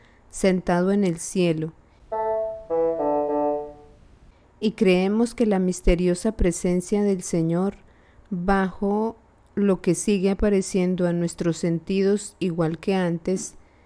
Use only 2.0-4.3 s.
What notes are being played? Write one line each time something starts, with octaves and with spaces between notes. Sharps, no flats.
A3
E3
D3
D3